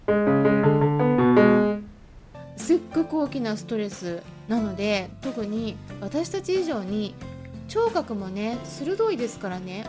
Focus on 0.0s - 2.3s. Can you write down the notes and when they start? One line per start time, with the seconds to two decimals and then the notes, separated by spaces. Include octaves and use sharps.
0.08 G#3
0.27 C#3
0.45 G#3
0.63 D3
0.81 D3
0.99 B3
1.18 B2
1.36 G#3